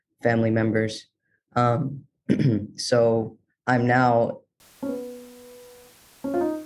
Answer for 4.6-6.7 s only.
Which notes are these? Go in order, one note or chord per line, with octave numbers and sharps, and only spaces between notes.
C#4
B3
C#4
F4
D#4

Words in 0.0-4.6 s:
family members. Um, so I'm now